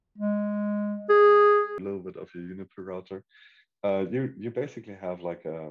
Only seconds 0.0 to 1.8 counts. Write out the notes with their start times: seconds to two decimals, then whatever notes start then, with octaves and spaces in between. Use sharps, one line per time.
0.18 G#3
1.09 G#4